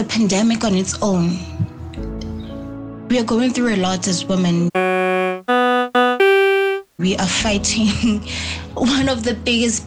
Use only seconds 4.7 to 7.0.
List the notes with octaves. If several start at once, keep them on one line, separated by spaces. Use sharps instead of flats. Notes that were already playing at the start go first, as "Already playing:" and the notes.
F#3
B3
B3
G4